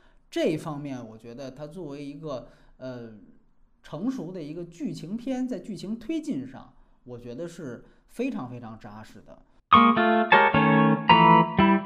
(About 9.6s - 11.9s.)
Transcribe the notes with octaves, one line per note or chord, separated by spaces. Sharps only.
G#3 A#3 C#6 D#6
A3 F4
G#3 G4 A#4 C#5 A5
D#3 A3 C#4 C#5
E3 F3 A3 B4 A#5
G3 E4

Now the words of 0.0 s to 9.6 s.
这一方面，我觉得它作为一个呃成熟的一个剧情片，在剧情推进上，我觉得是非常非常扎实的。